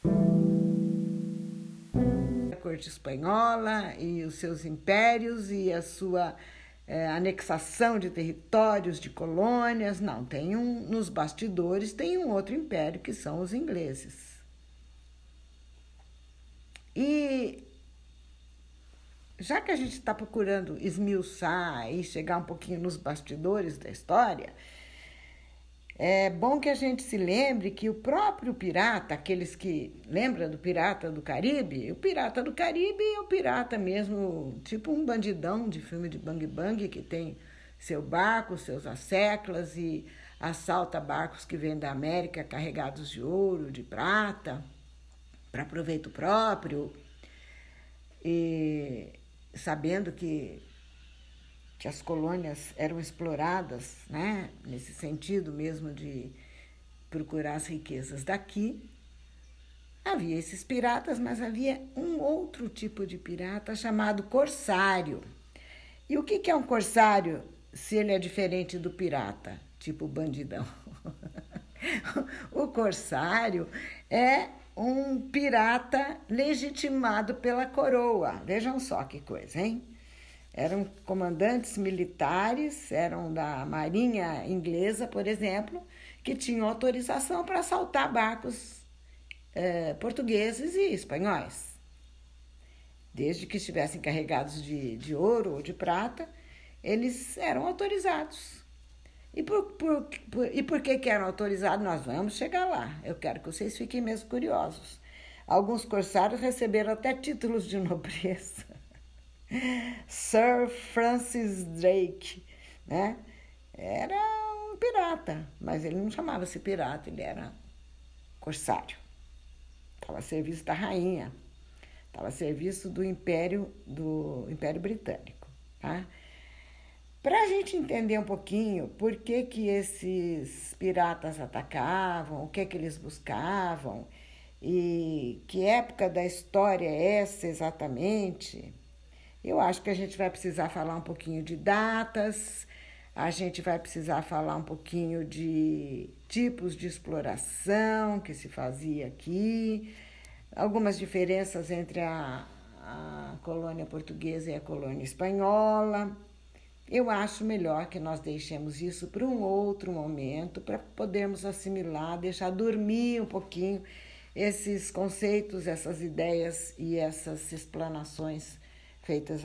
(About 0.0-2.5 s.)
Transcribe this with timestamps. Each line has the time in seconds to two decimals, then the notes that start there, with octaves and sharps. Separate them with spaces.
0.05 E3 G3 A3
1.94 B1 C3 B3